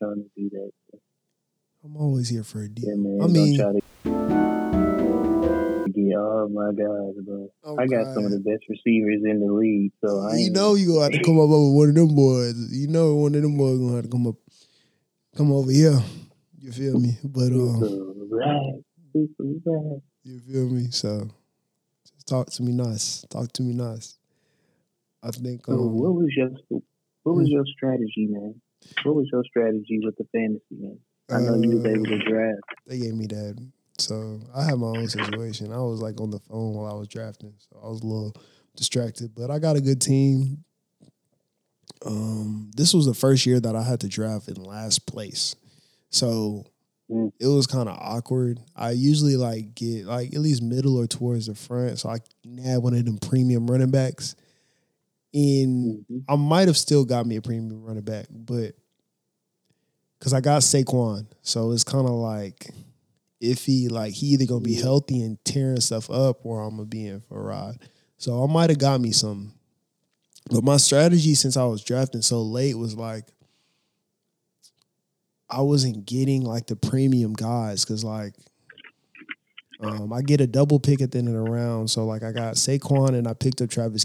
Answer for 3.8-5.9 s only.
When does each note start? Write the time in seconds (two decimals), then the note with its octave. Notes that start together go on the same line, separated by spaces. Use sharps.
4.05 A3 C4 D4 F4 A4
4.28 F#3 A3 D#4 F#4 F#5
4.73 F#3 G3 D#4 E5
4.98 G#3 A#3 B3 E4 G4
5.24 E4
5.43 F4 B4 C5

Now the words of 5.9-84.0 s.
to get oh my gosh, bro. I'm I got some of the best receivers in the league, so I you know you gonna have to come up with one of them boys. You know one of them boys gonna have to come up, come over here. You feel me? But um, It's a rag. It's a rag. you feel me? So just talk to me nice. Talk to me nice. I think So um, what was your what was your strategy, man? What was your strategy with the fantasy, man? I know you was able to uh, draft. they gave me that. So I had my own situation. I was like on the phone while I was drafting, so I was a little distracted. But I got a good team. Um, this was the first year that I had to draft in last place, so Mm. it was kind of awkward. I usually like get like at least middle or towards the front, so I have one of them premium running backs. And Mhm. I might have still got me a premium running back, but because I got Saquon, so it's kind of like iffy. Like he either gonna be healthy and tearing stuff up, or I'm gonna be in for a ride. So I might have got me some. But my strategy since I was drafting so late was like I wasn't getting like the premium guys because like um, I get a double pick at the end of the round. So like I got Saquon and I picked up Travis